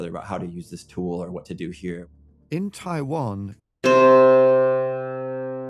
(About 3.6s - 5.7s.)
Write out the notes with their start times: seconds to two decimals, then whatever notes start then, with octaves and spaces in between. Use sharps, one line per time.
3.84 C3 C5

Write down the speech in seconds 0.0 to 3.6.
other about how to use this tool or what to do here. In Taiwan,